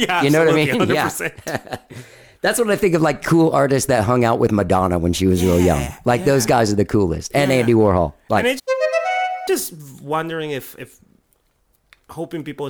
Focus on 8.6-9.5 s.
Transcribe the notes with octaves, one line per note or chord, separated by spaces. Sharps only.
C5
D#5
E5
F#5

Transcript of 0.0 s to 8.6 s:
Yeah, you know what I mean? Yeah. 100%. That's what I think of like cool artists that hung out with Madonna when she was real young. Yeah, Like those guys are the coolest. And Yeah. Andy Warhol. Like and it's